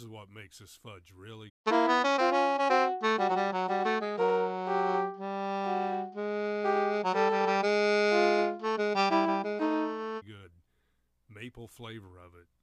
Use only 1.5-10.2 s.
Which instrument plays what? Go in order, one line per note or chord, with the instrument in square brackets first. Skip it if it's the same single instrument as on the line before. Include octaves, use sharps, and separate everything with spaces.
[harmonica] A3
[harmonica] A#3 [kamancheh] E4
[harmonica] B3
C#4
[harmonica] C4 [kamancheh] F4
[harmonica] C#4
C#4
[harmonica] C4 [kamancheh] F#4
[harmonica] A3
[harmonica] G3 [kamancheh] F#4
[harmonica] F#3
G3
F#3
[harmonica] G3 [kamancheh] F#4
[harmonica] A3
G#3
[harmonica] F#3 [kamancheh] A#4
[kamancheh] G4
[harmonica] G3
[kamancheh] F#4
[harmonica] G#3
[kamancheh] G4
[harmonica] F#3
[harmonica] G3 [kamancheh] A4
[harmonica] G3
G3
G#3
[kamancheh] F4
[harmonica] A3
G#3
G3
[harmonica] G3 [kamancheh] E4
[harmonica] G3
G#3
[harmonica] A3 [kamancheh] D#4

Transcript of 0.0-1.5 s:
is what makes this fudge really